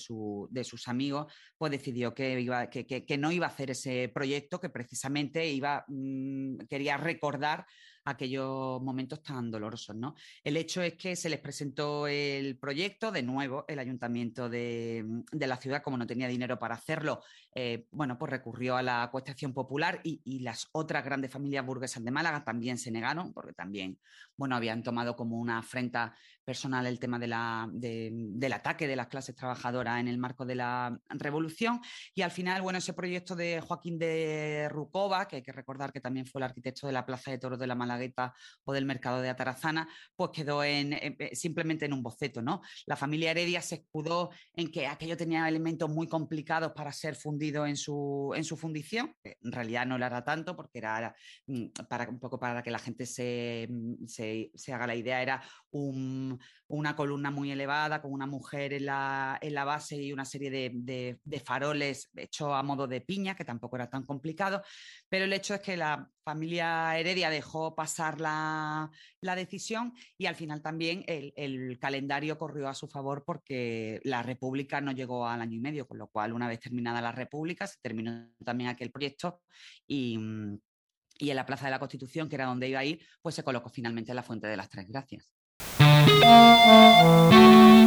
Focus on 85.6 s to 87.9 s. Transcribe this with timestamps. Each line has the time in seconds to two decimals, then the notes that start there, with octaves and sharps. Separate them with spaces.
85.80 D3
86.08 G#4
86.23 A#3 F5
86.64 A3
86.95 E3
87.32 A3 F#4